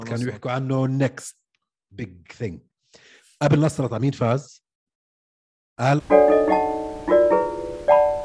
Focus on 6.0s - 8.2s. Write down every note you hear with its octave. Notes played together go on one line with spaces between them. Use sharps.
D4 F#4 A4 C#5 D5 F#5
D#4 A4 D#5
D#4 G4 D#5 F#5 A5
D#4 F4 F#4 A#4 D5
E4 G#4 B4
D5 F#5 A5 B5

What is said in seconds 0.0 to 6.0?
كانوا يحكوا عنه next big thing قبل نصرت عمين فاز؟ آل